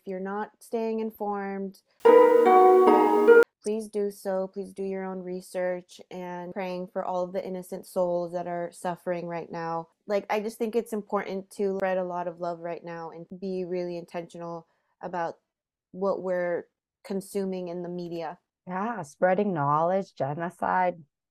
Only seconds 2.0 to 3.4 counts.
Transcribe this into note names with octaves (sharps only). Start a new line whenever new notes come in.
D#4 G#4 A#4 B4 A#5
F#4 F#5
D#4 G#4 A#5
A#4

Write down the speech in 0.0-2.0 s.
you're not staying informed,